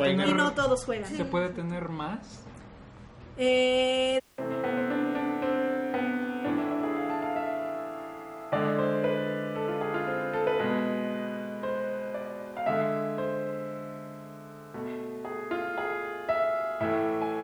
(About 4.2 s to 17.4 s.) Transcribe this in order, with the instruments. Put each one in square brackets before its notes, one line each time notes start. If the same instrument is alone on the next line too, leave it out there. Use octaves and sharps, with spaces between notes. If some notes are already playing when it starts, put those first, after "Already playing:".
[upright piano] C3 E3 A3 C4
C4
B3
C4
D4
D4
C4
B3
A2 E3 A3 D4
E4
E4
G#4
F5
A5
F5
E5
D3 G#3 D5
C5
B4
A4
F4
G#4
F4
C4
A4
B4
B2 G#3
C5
D5
F5
D3 G#3 E5
C5
B2 A3
G#4
F4
G#4
E5
A2 E3 A3 E5
G#5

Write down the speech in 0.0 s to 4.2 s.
tener- Y no todos juegan. ¿Se puede tener más? Eh,